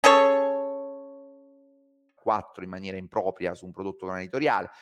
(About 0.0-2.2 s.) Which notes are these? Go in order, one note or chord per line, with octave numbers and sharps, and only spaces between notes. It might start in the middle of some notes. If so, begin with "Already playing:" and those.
C#4 G#4 A4 C#5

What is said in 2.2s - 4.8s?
4 in maniera impropria su un prodotto non editoriale,